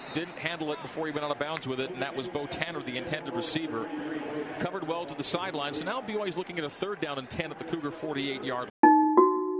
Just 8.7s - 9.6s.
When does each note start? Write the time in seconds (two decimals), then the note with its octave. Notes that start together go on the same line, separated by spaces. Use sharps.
8.83 D#4
9.17 F#4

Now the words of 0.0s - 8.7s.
Didn't handle it before he went out of bounds with it, and that was Beau Tanner, the intended receiver. Covered well to the sideline. So now BYU's looking at a third down and 10 at the Cougar 48 yard